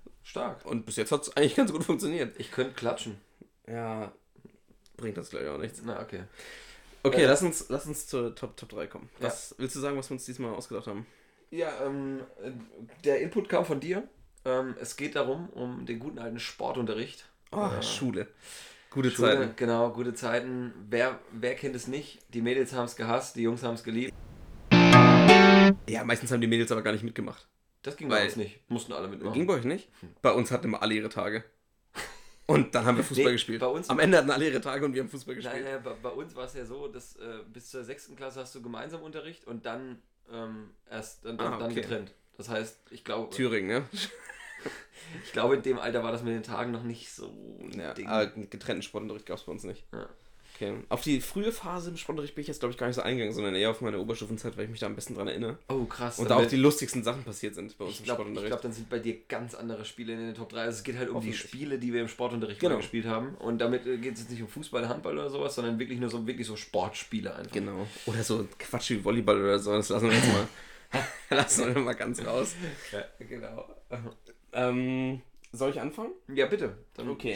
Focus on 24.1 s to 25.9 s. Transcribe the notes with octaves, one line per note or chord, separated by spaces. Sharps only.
F3 D4
B2
G3 F#4 A4